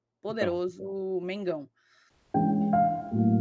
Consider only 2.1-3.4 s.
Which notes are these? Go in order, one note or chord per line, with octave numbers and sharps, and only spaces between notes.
E3 G#3 C#4 G5
F5
A2 F#3 A#3